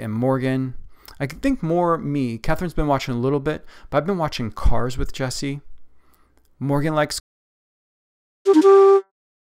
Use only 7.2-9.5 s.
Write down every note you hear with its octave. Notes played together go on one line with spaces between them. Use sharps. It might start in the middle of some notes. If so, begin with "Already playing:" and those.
G4
D#4
G4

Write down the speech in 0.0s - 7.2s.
and Morgan, I think more me. Catherine's been watching a little bit, but I've been watching Cars with Jesse. Morgan likes